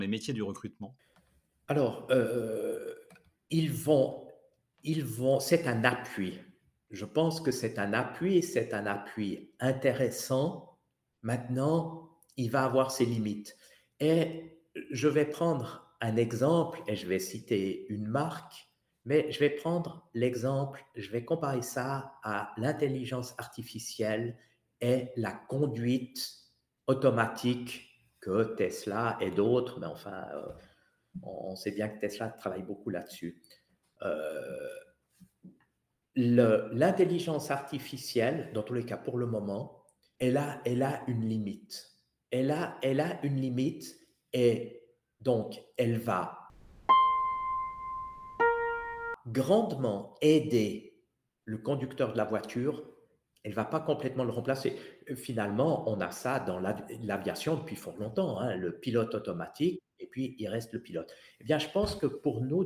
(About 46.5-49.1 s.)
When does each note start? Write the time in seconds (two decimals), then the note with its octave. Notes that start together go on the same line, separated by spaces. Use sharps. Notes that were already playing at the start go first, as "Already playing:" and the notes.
46.89 C6
48.40 A#4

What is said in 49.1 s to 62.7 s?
grandement aider le conducteur de la voiture. Elle ne va pas complètement le remplacer. Finalement, on a ça dans l'aviation depuis fort longtemps, hein, le pilote automatique, et puis il reste le pilote. Eh bien, je pense que pour nous,